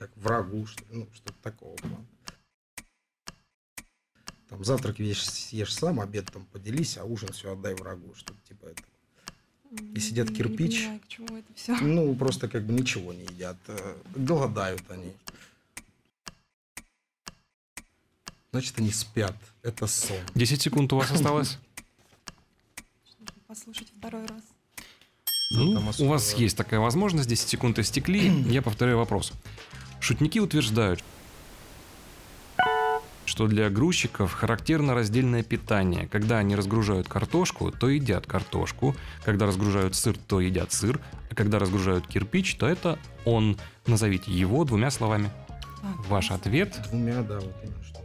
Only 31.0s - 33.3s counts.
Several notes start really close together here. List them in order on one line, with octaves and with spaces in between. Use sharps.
F#5 B5 A4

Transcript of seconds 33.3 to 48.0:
что для грузчиков характерно раздельное питание. Когда они разгружают картошку, то едят картошку. Когда разгружают сыр, то едят сыр. А когда разгружают кирпич, то это он. Назовите его двумя словами. А, Ваш ответ Двумя, да, вот именно что